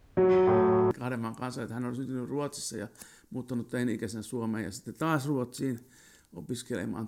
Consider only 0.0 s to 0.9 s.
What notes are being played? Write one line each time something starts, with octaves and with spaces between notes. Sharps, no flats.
F#3
A2